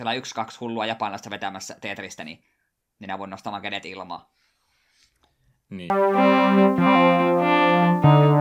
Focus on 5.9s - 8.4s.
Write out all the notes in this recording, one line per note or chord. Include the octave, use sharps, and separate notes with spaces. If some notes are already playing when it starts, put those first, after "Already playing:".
Already playing: G3
C4
F3 C4
G3
F3
D4
D3 D#4